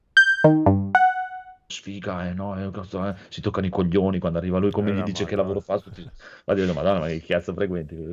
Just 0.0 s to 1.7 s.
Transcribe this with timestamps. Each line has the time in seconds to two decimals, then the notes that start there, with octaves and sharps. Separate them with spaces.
0.17 G6
0.44 D#3
0.66 G2
0.95 F#5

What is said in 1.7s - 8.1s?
sfiga, eh, no, eh, eh, si toccano i coglioni quando arriva lui, come Eh, gli dice che madonna. lavoro fa, tutti... va a dire, madonna, ma che cazzo frequenti?